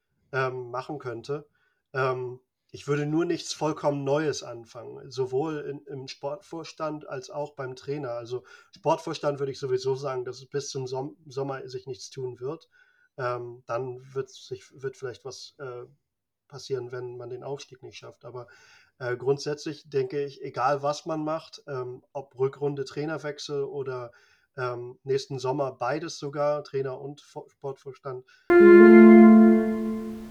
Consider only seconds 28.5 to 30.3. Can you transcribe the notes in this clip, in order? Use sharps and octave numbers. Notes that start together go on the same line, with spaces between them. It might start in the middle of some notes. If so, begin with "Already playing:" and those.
Already playing: F4
G#3
A3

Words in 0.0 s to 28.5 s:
ähm, machen könnte. Ähm, ich würde nur nichts vollkommen Neues anfangen, sowohl in, im Sportvorstand als auch beim Trainer. Also Sportvorstand würde ich sowieso sagen, dass es bis zum Som Sommer sich nichts tun wird. Ähm, dann wird sich wird vielleicht was äh, passieren, wenn man den Aufstieg nicht schafft. Aber äh, grundsätzlich denke ich, egal was man macht, ähm, ob Rückrunde Trainerwechsel oder ähm, nächsten Sommer beides sogar, Trainer und Sportvorstand,